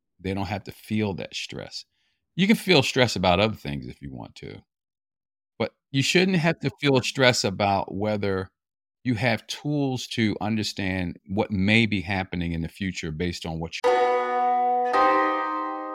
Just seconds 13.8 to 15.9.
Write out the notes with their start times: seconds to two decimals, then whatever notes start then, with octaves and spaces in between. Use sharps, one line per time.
13.84 B3 D4 F#4
14.93 D#4 G4 C5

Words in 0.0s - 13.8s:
they don't have to feel that stress. You can feel stress about other things if you want to, you shouldn't have to feel stress about whether you have tools to understand what may be happening in the future based on what